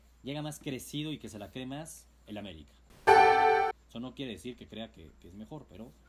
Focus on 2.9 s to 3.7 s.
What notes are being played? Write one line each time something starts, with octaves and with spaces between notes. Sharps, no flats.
G4 A4 F#5 G5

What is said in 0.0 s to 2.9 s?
llega más crecido y que se la cree más el América.